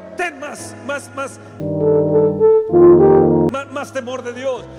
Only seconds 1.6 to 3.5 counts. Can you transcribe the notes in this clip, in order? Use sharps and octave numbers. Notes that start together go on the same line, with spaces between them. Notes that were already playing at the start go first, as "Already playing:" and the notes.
Already playing: G2 D#3 G3
A4
A4
A4
F2 D#3 A#3 F4
G4